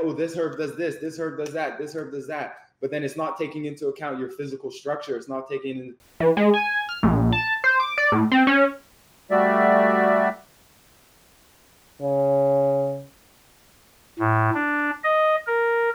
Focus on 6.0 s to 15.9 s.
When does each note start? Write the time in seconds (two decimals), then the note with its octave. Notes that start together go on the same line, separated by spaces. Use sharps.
6.20 E3
6.37 G#3
6.54 G#5
6.89 F6
7.03 A#1
7.32 A5
7.64 C5
7.80 D6
7.98 D5
8.12 A2
8.32 C4
8.47 C#4
9.31 G3 A3 F#4 D5 E5
12.02 C#3
14.19 A2
14.54 D4
15.04 D#5
15.47 A#4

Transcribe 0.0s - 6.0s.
oh this herb does this this herb does that this herb does that but then it's not taking into account your physical structure it's not taking